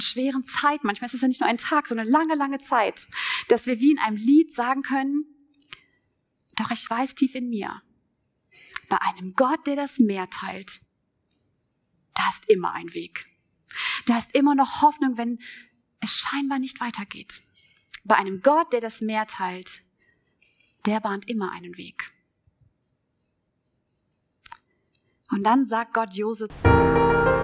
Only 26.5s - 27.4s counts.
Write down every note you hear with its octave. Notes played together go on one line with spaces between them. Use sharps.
F1 F2 E3 A#4
A#4
A#4
A#4
C5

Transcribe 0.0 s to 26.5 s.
schweren Zeiten, manchmal ist es ja nicht nur ein Tag, sondern eine lange, lange Zeit, dass wir wie in einem Lied sagen können, doch ich weiß tief in mir, bei einem Gott, der das Meer teilt, da ist immer ein Weg. Da ist immer noch Hoffnung, wenn es scheinbar nicht weitergeht. Bei einem Gott, der das Meer teilt, der bahnt immer einen Weg. Und dann sagt Gott Jose